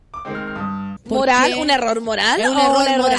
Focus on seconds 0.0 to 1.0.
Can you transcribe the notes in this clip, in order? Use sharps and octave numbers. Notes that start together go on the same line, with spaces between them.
D6
D#3 G#3 C4
F6
F6
G2 D#6